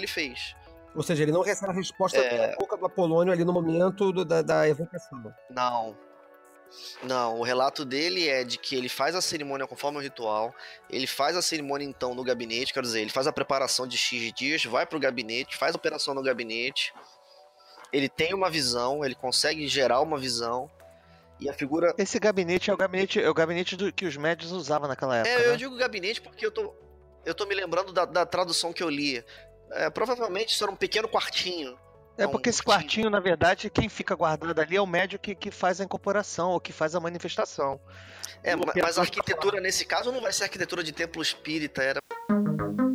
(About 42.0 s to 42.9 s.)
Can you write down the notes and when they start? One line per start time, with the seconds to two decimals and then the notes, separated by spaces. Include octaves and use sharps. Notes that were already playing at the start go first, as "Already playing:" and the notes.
42.11 A#4
42.29 G#3
42.46 D#3
42.59 G#2
42.78 C4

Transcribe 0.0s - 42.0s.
ele fez. Ou seja, ele não recebe a resposta É. da boca do Apolônio ali no momento do- da, da evocação. Não. Não, o relato dele é de que ele faz a cerimônia conforme o ritual, ele faz a cerimônia então no gabinete, quer dizer, ele faz a preparação de X dias, vai pro gabinete, faz a operação no gabinete, ele tem uma visão, ele consegue gerar uma visão. E a figura. Esse gabinete é o gabinete, é o gabinete do, que os médios usavam naquela época. É, eu né? digo gabinete porque eu tô, eu tô me lembrando da, da tradução que eu li. É, provavelmente isso era um pequeno quartinho. É um porque esse quartinho, na verdade, quem fica guardado ali é o médio que, que faz a incorporação ou que faz a manifestação. É, mas a pode arquitetura nesse caso não vai ser arquitetura de templo espírita, era